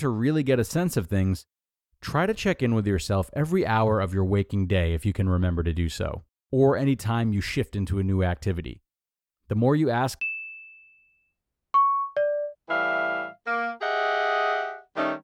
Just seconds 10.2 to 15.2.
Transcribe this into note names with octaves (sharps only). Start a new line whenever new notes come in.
E7
C#6
D5
A2 E3 G3 E5 F5
A#3
G4 G#4 D#5 E5 F#5
D#3 G3 A3 C#4 D#4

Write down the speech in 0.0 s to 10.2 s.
to really get a sense of things, try to check in with yourself every hour of your waking day if you can remember to do so, or any time you shift into a new activity. The more you ask